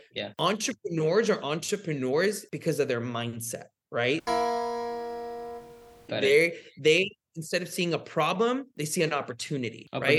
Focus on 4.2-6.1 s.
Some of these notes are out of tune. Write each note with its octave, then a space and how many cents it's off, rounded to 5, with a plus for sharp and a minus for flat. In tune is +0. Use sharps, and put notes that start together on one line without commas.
A#3 +20 E4 +10